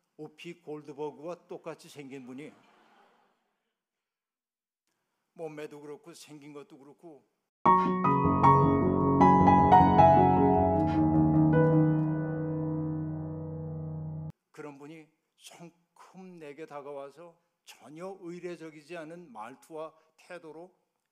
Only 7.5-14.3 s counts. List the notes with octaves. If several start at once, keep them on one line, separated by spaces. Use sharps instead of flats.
F#3 A#5 C#6
F#3
C#3 B5 D#6
F#1
C#3 A#5 C#6
F#1
F#3
C#3
F#3 G#5 B5
F#1
G#5 B5
F#2
F#5 A#5
F#1
F#1 E5 G#5
F#3
C#3
F#2
D#2
D#2
D#2
D#2
D#3 B4
D#3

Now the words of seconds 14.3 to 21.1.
그런 분이 성큼 내게 다가와서 전혀 의례적이지 않은 말투와 태도로